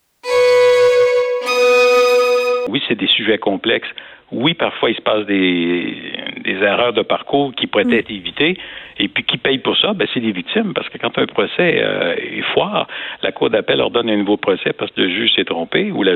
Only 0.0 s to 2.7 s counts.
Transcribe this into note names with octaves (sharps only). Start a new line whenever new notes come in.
B4 C#5
B3 D#6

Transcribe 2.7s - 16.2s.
Oui, c'est des sujets complexes. Oui, parfois, il se passe des, des erreurs de parcours qui pourraient mm. être évitées. Et puis, qui paye pour ça? Ben, c'est les victimes. Parce que quand un procès euh, est foire, la Cour d'appel ordonne un nouveau procès parce que le juge s'est trompé ou la